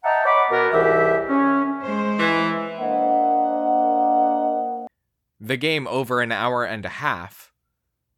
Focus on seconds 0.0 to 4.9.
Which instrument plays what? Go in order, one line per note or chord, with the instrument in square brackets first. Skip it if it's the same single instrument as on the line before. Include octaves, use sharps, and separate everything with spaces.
[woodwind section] D#5 E5 F#5 G5 A5 A#5
C#5 D#5 F#5 B5 D6
B2 B3 A#4
C2 G#2 E3 G4 E5
C#4
[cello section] G#3 C5
[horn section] E3
[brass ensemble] A#3 D4 C5 D#5 F#5